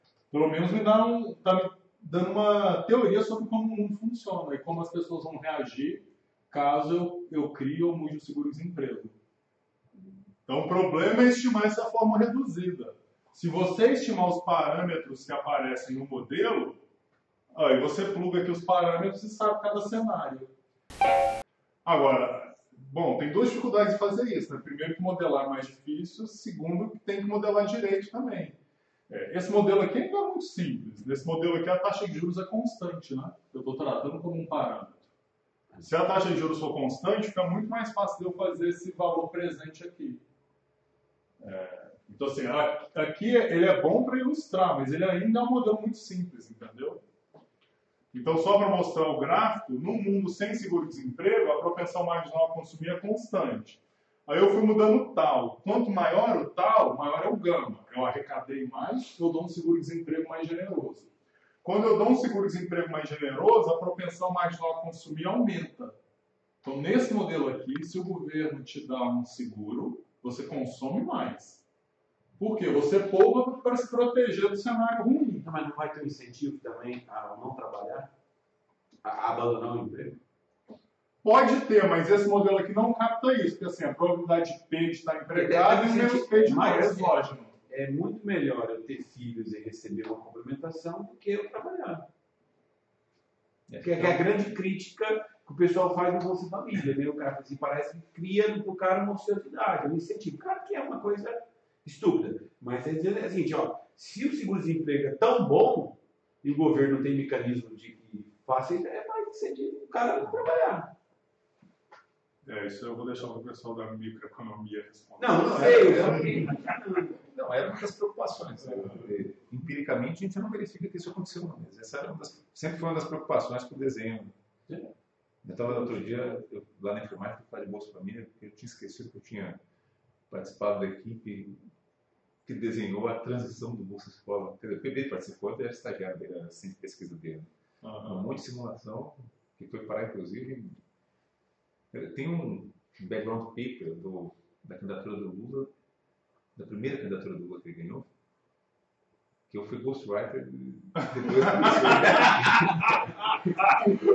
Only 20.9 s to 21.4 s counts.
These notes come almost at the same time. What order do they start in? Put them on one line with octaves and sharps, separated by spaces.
G5 C#5 F5